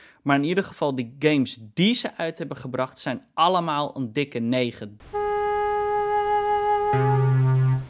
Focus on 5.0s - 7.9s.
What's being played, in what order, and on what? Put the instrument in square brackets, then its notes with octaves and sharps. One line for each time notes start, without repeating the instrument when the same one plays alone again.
[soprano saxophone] G#4
[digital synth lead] C3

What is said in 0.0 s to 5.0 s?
Maar in ieder geval, die games die ze uit hebben gebracht zijn allemaal een dikke 9.